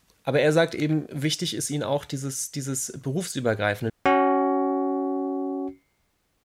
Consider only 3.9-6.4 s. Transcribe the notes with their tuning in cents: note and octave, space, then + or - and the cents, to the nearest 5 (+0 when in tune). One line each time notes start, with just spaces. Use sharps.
C#4 +5 F#4 +20